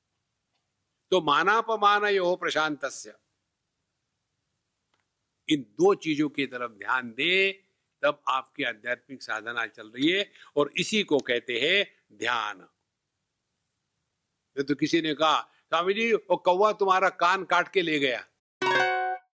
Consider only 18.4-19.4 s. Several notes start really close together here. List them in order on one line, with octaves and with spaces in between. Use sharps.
F#4 A#5 C#5 C5 F#5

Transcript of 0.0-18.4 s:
तो मानापमान यो प्रशांत इन दो चीज़ों की तरफ़ ध्यान दे, तब आपकी आध्यात्मिक साधना चल रही है और इसी को कहते हैं ध्यान। तो किसी ने कहा, स्वामी जी, वो कौवा तुम्हारा कान काट के ले गया